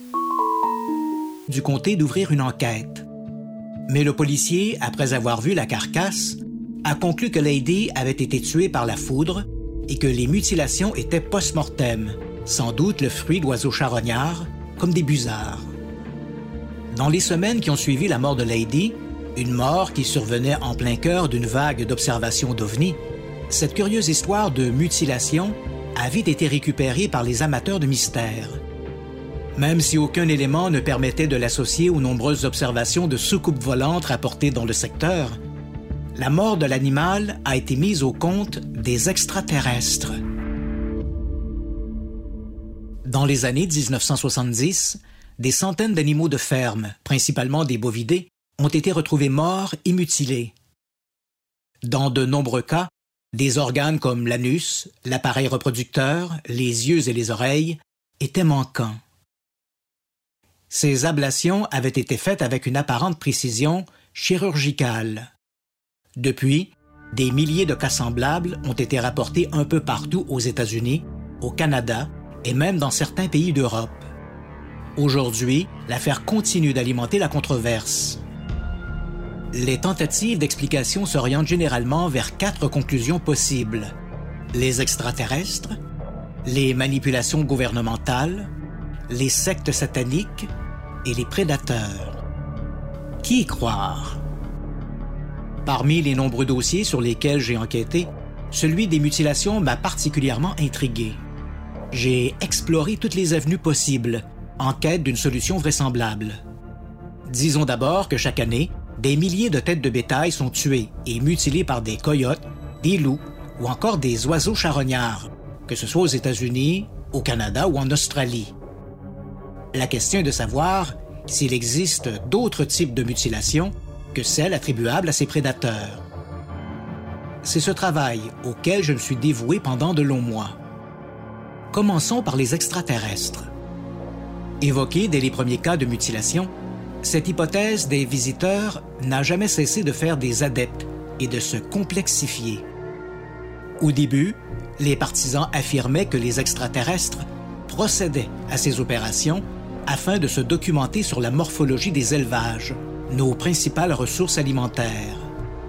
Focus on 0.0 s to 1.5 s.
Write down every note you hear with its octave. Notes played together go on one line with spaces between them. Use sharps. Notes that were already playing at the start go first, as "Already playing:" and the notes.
Already playing: B3
E4 C#6
C6
A4 B5
A#3 A#5
D#4
F#4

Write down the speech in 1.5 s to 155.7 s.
du comté d'ouvrir une enquête. Mais le policier, après avoir vu la carcasse, a conclu que Lady avait été tuée par la foudre et que les mutilations étaient post-mortem, sans doute le fruit d'oiseaux charognards, comme des busards. Dans les semaines qui ont suivi la mort de Lady, une mort qui survenait en plein cœur d'une vague d'observations d'ovnis, cette curieuse histoire de mutilation a vite été récupéré par les amateurs de mystère. Même si aucun élément ne permettait de l'associer aux nombreuses observations de soucoupes volantes rapportées dans le secteur, la mort de l'animal a été mise au compte des extraterrestres. Dans les années 1970, des centaines d'animaux de ferme, principalement des bovidés, ont été retrouvés morts et mutilés. Dans de nombreux cas, des organes comme l'anus, l'appareil reproducteur, les yeux et les oreilles étaient manquants. Ces ablations avaient été faites avec une apparente précision chirurgicale. Depuis, des milliers de cas semblables ont été rapportés un peu partout aux États-Unis, au Canada et même dans certains pays d'Europe. Aujourd'hui, l'affaire continue d'alimenter la controverse. Les tentatives d'explication s'orientent généralement vers quatre conclusions possibles. Les extraterrestres, les manipulations gouvernementales, les sectes sataniques et les prédateurs. Qui croire? Parmi les nombreux dossiers sur lesquels j'ai enquêté, celui des mutilations m'a particulièrement intrigué. J'ai exploré toutes les avenues possibles en quête d'une solution vraisemblable. Disons d'abord que chaque année, des milliers de têtes de bétail sont tuées et mutilées par des coyotes, des loups ou encore des oiseaux charognards, que ce soit aux États-Unis, au Canada ou en Australie. La question est de savoir s'il existe d'autres types de mutilations que celles attribuables à ces prédateurs. C'est ce travail auquel je me suis dévoué pendant de longs mois. Commençons par les extraterrestres. Évoqués dès les premiers cas de mutilation, cette hypothèse des visiteurs n'a jamais cessé de faire des adeptes et de se complexifier. Au début, les partisans affirmaient que les extraterrestres procédaient à ces opérations afin de se documenter sur la morphologie des élevages, nos principales ressources alimentaires.